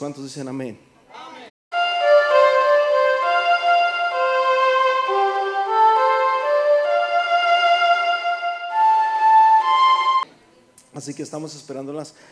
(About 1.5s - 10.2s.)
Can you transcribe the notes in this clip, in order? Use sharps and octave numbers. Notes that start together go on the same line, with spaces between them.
F5
D5
C5
D5
C5
F5
F5
C5
G4
G4
A4
C5
D5
F5
A5
A5
C6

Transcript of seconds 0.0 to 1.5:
¿Cuántos dicen amén?